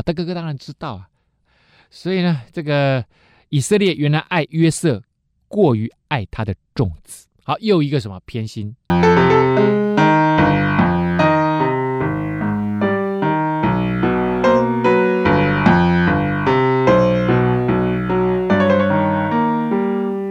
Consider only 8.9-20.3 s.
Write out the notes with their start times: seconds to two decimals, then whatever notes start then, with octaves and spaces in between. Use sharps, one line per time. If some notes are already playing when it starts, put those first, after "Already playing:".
Already playing: F2
9.03 A4
9.16 C3
9.30 A4
9.57 G#3
9.97 D#3
10.38 G1
10.79 F2
11.19 D#3 D#5
11.60 C3
12.01 G#1
12.41 G#2
12.81 G3 D5
13.22 D#3
13.63 B1
14.03 B2
14.44 A#3 C5
14.84 F#3 B4
15.25 G1
15.66 F2
16.07 G1
16.46 C3
16.87 B1 C5
17.28 B2
17.68 B1
18.09 F#3
18.50 G2 D5
18.60 C#5
18.70 C5
18.80 C#5
18.90 D#3
19.31 A#3
19.71 G3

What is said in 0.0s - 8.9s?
他哥哥当然知道啊。所以呢，这个以色列原来爱约瑟过于爱他的众子，好，又一个什么偏心？